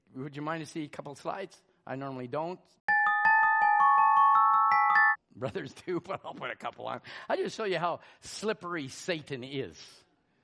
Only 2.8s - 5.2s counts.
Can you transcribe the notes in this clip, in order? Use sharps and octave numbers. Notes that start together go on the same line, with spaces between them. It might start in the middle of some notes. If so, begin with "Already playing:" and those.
G#5 A6
D#6
A5 A6
D#6
G#5
C#6
A5
C#6
E6
E6
G#5 B6
D#6
A6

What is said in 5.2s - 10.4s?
Brothers do, but I'll put a couple on. I just show you how slippery Satan is.